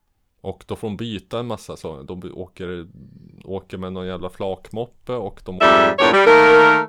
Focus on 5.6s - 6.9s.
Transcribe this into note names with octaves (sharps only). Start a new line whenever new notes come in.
F2 G#2 G3 A4 D5 E5
E2 G2 A#2 G4 C#5
G3
D#3 A3 A#3 A#4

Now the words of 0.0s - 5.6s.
och då får de byta en massa så. De åker, åker med någon jävla flakmoppe och de